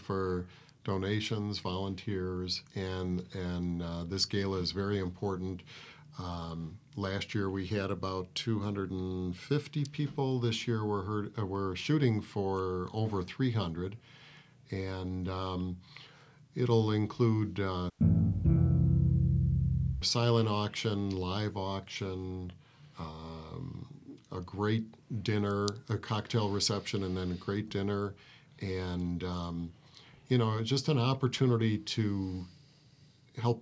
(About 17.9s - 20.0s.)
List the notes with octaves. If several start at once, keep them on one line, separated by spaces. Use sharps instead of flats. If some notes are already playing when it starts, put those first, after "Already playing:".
A1 F#2 E3 A3
C2 F2 E3